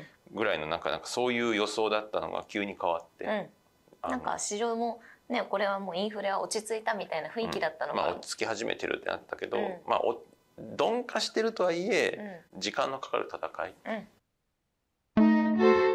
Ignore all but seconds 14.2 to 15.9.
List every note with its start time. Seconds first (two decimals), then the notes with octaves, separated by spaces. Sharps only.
15.17 A3 D#4
15.58 F#4 A4 C5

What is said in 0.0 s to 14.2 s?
ぐらいのなんかなんかそういう予想だったのが急に変わって。なんか市場もね、これはもうインフレは落ち着いたみたいな雰囲気だったのが、まあ、落ち着き始めてるってなったけど、まあ鈍化してるとはいえ、時間のかかる戦い、